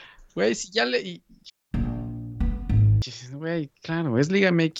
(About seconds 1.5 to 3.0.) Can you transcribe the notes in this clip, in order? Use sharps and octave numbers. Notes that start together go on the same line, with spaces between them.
A#1
B3
G#1